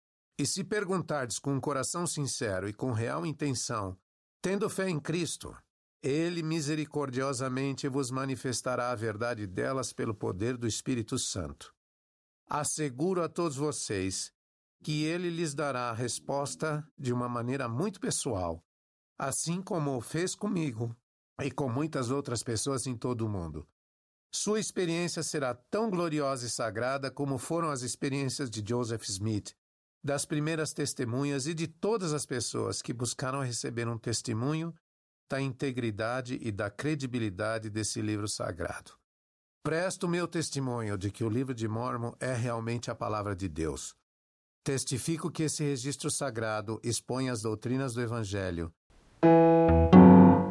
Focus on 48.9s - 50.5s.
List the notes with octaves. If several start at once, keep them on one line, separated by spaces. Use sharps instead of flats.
E3
E2
G1 F2 F#3